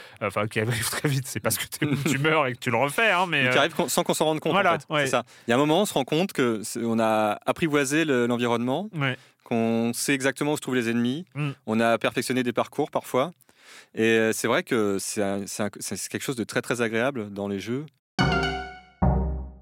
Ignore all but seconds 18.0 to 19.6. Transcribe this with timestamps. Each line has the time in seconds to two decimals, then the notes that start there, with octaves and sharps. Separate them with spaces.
18.19 C2 C3 D#3 F#3 F#5
18.32 F5
18.43 F#5
19.02 C2 C3 D#3 F#3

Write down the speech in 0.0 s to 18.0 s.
enfin qui arrive très vite, c'est parce que tu meurs et que tu le refais. Hein, mais, qui arrive sans qu'on s'en rende compte. Voilà, en fait. ça. Il y a un moment, on se rend compte qu'on a apprivoisé l'environnement qu'on sait exactement où se trouvent les ennemis. Mm. On a perfectionné des parcours parfois. Et euh, c'est vrai que c'est quelque chose de très très agréable dans les jeux,